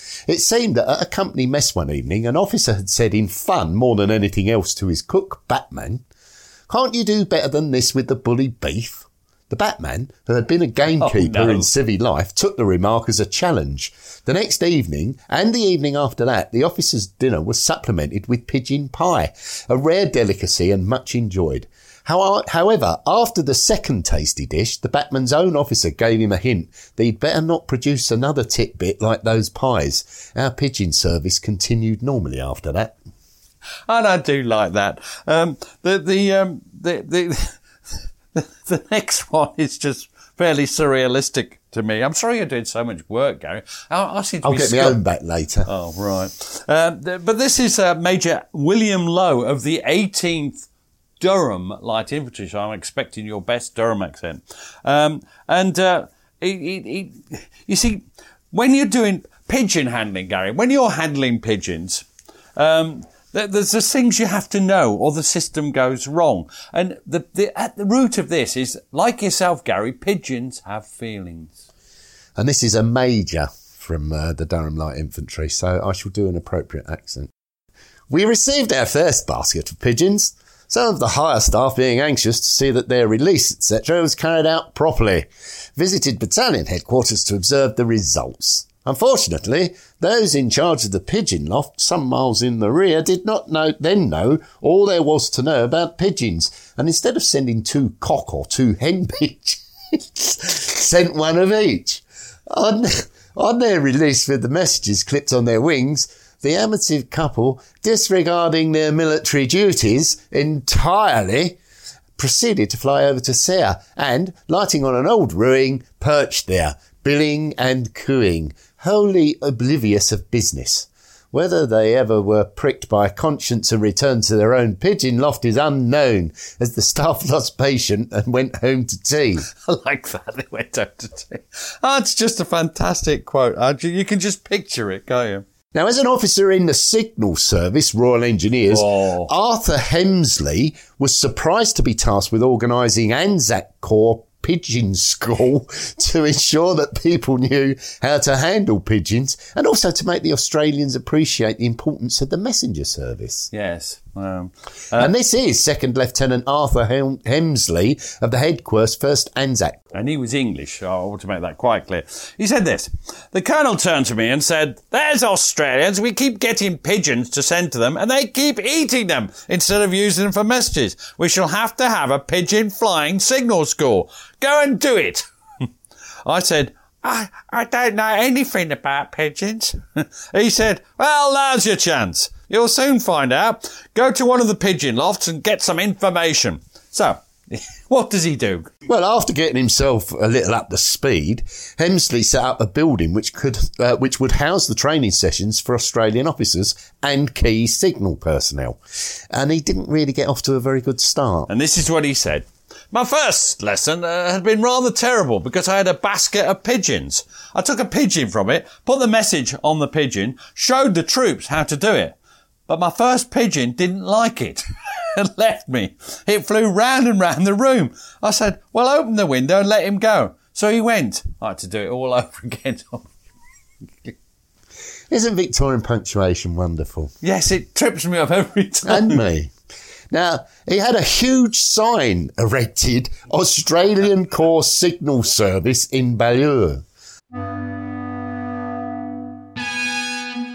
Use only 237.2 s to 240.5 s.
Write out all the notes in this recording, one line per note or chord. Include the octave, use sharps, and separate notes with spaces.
G2 B3
B3 G#5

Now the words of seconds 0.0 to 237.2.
It seemed that at a company mess one evening, an officer had said in fun more than anything else to his cook, Batman, Can't you do better than this with the bully beef? The Batman, who had been a gamekeeper Oh, no. in civvy life, took the remark as a challenge. The next evening, and the evening after that, the officer's dinner was supplemented with pigeon pie, a rare delicacy and much enjoyed. How- However, after the second tasty dish, the Batman's own officer gave him a hint that he'd better not produce another titbit like those pies. Our pigeon service continued normally after that. And I do like that. Um, the the um, the, the the next one is just fairly surrealistic to me. I'm sorry you're doing so much work, Gary. I'll, I seem to I'll be get my own back later. Oh right, um, th- but this is uh, Major William Lowe of the 18th Durham Light Infantry. So I'm expecting your best Durham accent. Um, and uh, you see, when you're doing pigeon handling, Gary, when you're handling pigeons. Um, there's the things you have to know, or the system goes wrong. And the, the at the root of this is, like yourself, Gary, pigeons have feelings. And this is a major from uh, the Durham Light Infantry, so I shall do an appropriate accent. We received our first basket of pigeons, some of the higher staff being anxious to see that their release, etc., was carried out properly. Visited battalion headquarters to observe the results. Unfortunately, those in charge of the pigeon loft, some miles in the rear, did not know, then know all there was to know about pigeons, and instead of sending two cock or two hen pigeons, sent one of each. On, on their release with the messages clipped on their wings, the amateur couple, disregarding their military duties entirely, proceeded to fly over to Serre and, lighting on an old ruin, perched there, billing and cooing, wholly oblivious of business. Whether they ever were pricked by conscience and returned to their own pigeon loft is unknown, as the staff lost patience and went home to tea. I like that. They went out to tea. Oh, just a fantastic quote. You can just picture it, can't you? Now, as an officer in the Signal Service, Royal Engineers, Oh. Arthur Hemsley was surprised to be tasked with organising Anzac Corps Pigeon School to ensure that people knew how to handle pigeons and also to make the Australians appreciate the importance of the messenger service. Yes. Um, and this is Second Lieutenant Arthur Hem- Hemsley of the Headquarters 1st Anzac. and he was English. I want to make that quite clear. He said this. The colonel turned to me and said, There's Australians. We keep getting pigeons to send to them and they keep eating them instead of using them for messages. We shall have to have a pigeon flying signal school. Go and do it. I said, I, I don't know anything about pigeons. he said, well, now's your chance. You'll soon find out. Go to one of the pigeon lofts and get some information. So, what does he do? Well, after getting himself a little up to speed, Hemsley set up a building which could, uh, which would house the training sessions for Australian officers and key signal personnel. And he didn't really get off to a very good start. And this is what he said. My first lesson uh, had been rather terrible because I had a basket of pigeons. I took a pigeon from it, put the message on the pigeon, showed the troops how to do it. But my first pigeon didn't like it and left me. It flew round and round the room. I said, well, open the window and let him go. So he went. I had to do it all over again. Isn't Victorian punctuation wonderful? yes, it trips me up every time. And me. Now, he had a huge sign erected, Australian Corps Signal Service in Ballure.